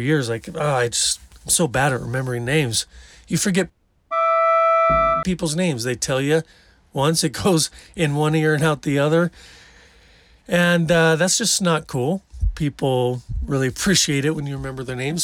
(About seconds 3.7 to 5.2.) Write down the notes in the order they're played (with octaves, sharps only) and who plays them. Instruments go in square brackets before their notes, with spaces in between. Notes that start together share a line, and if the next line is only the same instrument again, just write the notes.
[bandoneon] E5 D6
[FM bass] G#1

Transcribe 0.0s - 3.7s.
years, like, oh, I just, I'm so bad at remembering names. You forget